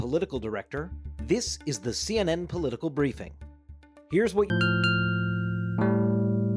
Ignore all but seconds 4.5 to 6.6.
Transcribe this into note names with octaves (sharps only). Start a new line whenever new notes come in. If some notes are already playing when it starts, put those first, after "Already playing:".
Already playing: A2 F3 G6
F6
F6
A2 G3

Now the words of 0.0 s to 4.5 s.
political director. This is the CNN Political Briefing. Here's what